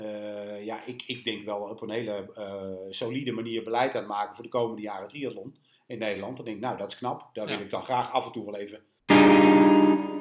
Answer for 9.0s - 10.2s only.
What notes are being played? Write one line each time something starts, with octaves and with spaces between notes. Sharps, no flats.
G3 D4 D#4 F4 G#4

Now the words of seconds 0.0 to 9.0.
ja, ik, ik denk wel op een hele solide manier beleid aan het maken voor de komende jaren triathlon in Nederland. Dan denk ik, nou dat is knap. Daar Ja. wil ik dan graag af en toe wel even